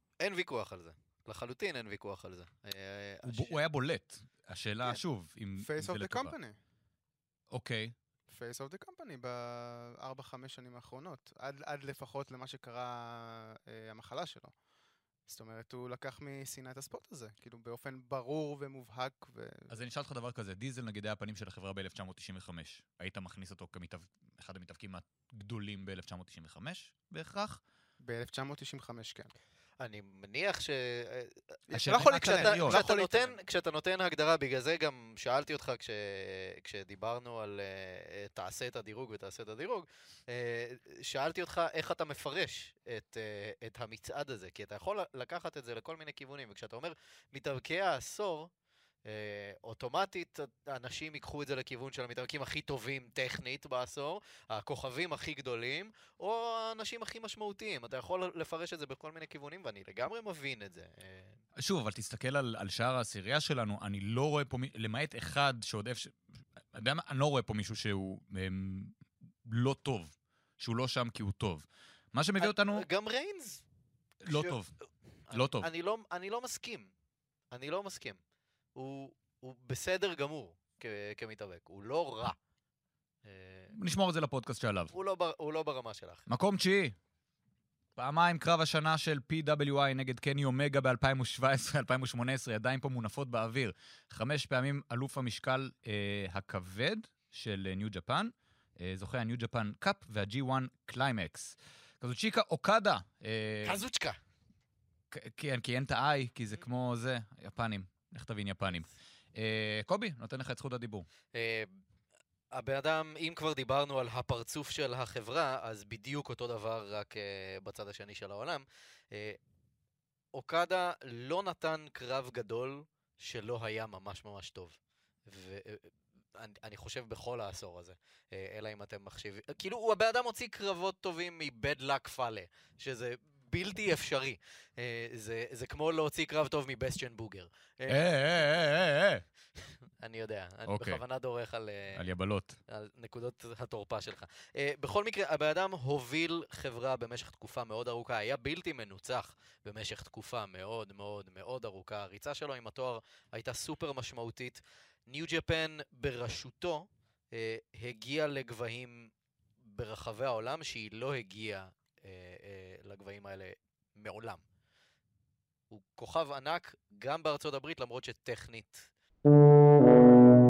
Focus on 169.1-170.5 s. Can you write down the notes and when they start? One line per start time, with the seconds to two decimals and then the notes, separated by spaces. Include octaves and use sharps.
169.25 D3
169.80 B2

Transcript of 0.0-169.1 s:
אין ויכוח על זה. לחלוטין אין ויכוח על זה. אה, הוא, הש- הוא היה בולט. השאלה, כן. שוב, אם אם Face זה of the לטובה. company. אוקיי. Face of the company בארבע-חמש שנים האחרונות. עד, עד לפחות למה שקרה אה, המחלה שלו. זאת אומרת, הוא לקח משנאת הספורט הזה, כאילו באופן ברור ומובהק. ו... אז אני אשאל אותך דבר כזה, דיזל נגיד היה הפנים של החברה ב-1995. היית מכניס אותו כאחד המתאבקים הגדולים ב-1995 בהכרח? ב-1995, כן. אני מניח ש... השאלה לא יכול להתעלם, כשאתה. לא נותן. כשאתה נותן הגדרה, בגלל זה גם שאלתי אותך כש, כשדיברנו על uh, תעשה את הדירוג ותעשה את הדירוג, uh, שאלתי אותך איך אתה מפרש את, uh, את המצעד הזה, כי אתה יכול לקחת את זה לכל מיני כיוונים, וכשאתה אומר מתאבקי העשור, אוטומטית אנשים ייקחו את זה לכיוון של המתאבקים הכי טובים טכנית בעשור, הכוכבים הכי גדולים, או האנשים הכי משמעותיים. אתה יכול לפרש את זה בכל מיני כיוונים, ואני לגמרי מבין את זה. Uh, שוב, אבל תסתכל על, על שער העשירייה שלנו, אני לא רואה פה, למעט אחד שעוד איפה... יודע מה? אני לא רואה פה מישהו שהוא אמ, לא טוב, שהוא לא שם כי הוא טוב. מה שמביא אותנו גם ריינס. לא ש- טוב. לא טוב. אני לא, אני לא מסכים. אני לא מסכים. הוא, הוא בסדר גמור כ, כמתאבק, הוא לא רע. אה, נשמור את זה לפודקאסט שעליו. הוא, לא, הוא לא ברמה שלך. מקום תשיעי. פעמיים קרב השנה של PWI נגד קני אומגה ב-2017-2018, ידיים פה מונפות באוויר. חמש פעמים אלוף המשקל אה, הכבד של אה, New Japan, אה, זוכה ה New Japan Cup וה-G1 קליימקס. קזוצ'יקה אוקדה. אה, קזוצ'קה. כן, כי אין את ה-I, כי זה כמו זה, יפנים. לך תבין יפנים. אה, קובי, נותן לך את זכות הדיבור. אה, הבן אדם, אם כבר דיברנו על הפרצוף של החברה, אז בדיוק אותו דבר, רק אה, בצד השני של העולם. אה, אוקדה לא נתן קרב גדול שלא היה ממש ממש טוב. ואני אני חושב בכל העשור הזה, אלא אם אתם מחשיבים... כאילו, הבן אדם הוציא קרבות טובים מבד לק פאלה, שזה בלתי אפשרי. אה, זה, זה כמו להוציא קרב טוב מבסטיאן בוגר. אה, אה, אה, אה, אה. אני יודע, אני אוקיי. בכוונה דורך על... על יבלות. על נקודות התורפה שלך. בכל מקרה, הבן אדם הוביל חברה במשך תקופה מאוד ארוכה, היה בלתי מנוצח במשך תקופה מאוד מאוד מאוד ארוכה. הריצה שלו עם התואר הייתה סופר משמעותית. ניו ג'פן בראשותו הגיעה לגבהים ברחבי העולם שהיא לא הגיעה לגבהים האלה מעולם. הוא כוכב ענק גם בארצות הברית, למרות שטכנית